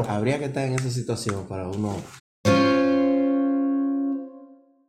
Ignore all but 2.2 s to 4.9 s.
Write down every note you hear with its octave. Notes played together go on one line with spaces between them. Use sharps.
C#4 F4 C5 C#5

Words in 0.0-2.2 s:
Habría que estar en esa situación para uno